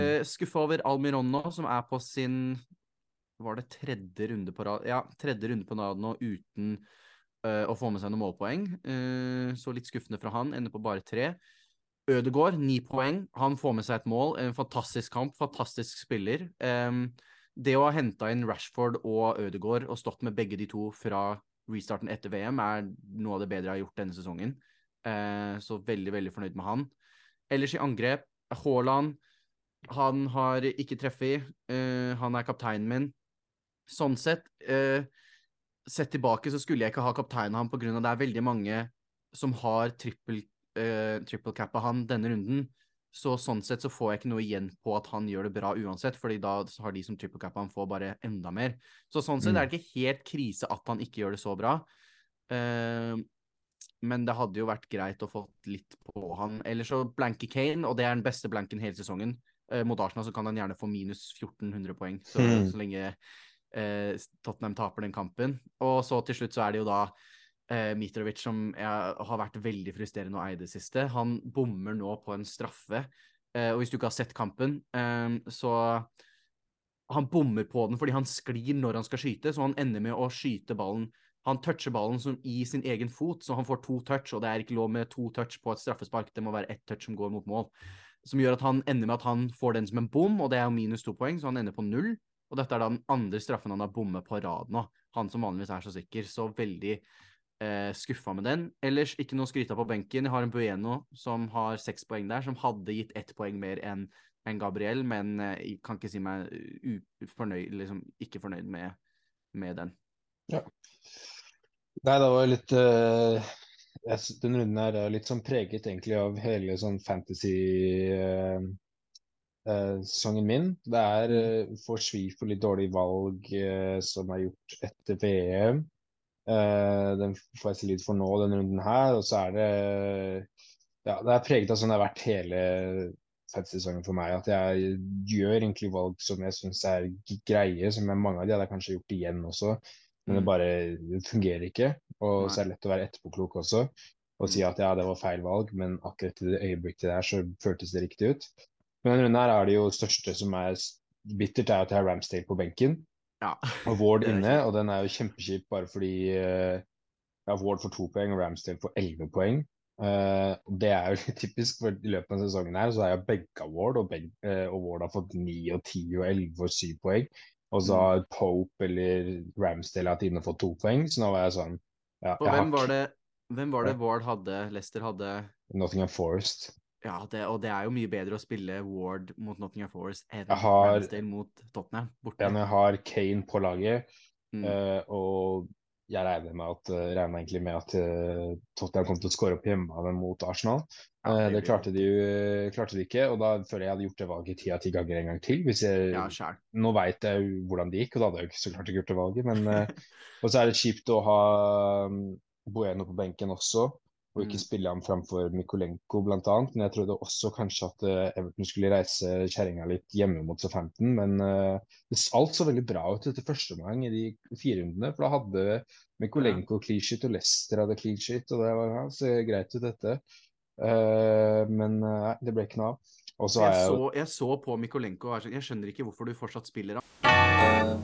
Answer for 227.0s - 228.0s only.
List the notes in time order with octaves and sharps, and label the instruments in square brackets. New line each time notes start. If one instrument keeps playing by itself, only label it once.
[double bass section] F#2 D#3 E3 [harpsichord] B2 [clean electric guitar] C#4 F#4 [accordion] A5 D6
[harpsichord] E2 A2